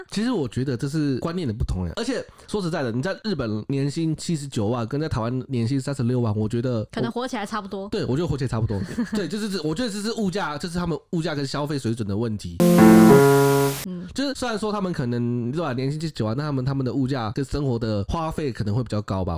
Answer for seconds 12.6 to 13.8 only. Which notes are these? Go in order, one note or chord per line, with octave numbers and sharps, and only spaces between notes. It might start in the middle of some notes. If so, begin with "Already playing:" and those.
Already playing: F3 A3
A2
C#3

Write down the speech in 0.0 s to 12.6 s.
其实我觉得这是观念的不同呀。而且说实在的，你在日本年薪七十九万，跟在台湾年薪三十六万，我觉得可能活起来差不多。对，我觉得活起来差不多。对，就是我觉得这是物价，这是他们物价跟消费水准的问题。